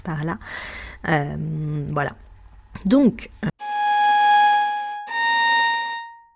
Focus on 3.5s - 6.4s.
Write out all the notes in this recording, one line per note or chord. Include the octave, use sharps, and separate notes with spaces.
G#5
A#5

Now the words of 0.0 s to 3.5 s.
par là. Voilà. Donc